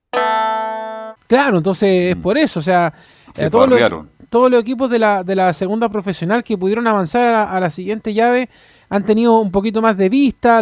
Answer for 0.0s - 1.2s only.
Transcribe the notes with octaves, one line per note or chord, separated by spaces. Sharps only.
A3 B3